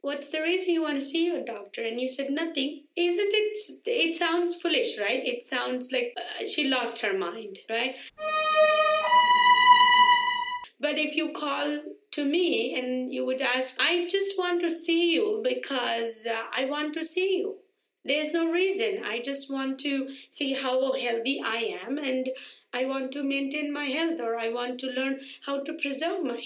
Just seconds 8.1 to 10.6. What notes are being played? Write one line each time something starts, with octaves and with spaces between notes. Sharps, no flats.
D#5
B5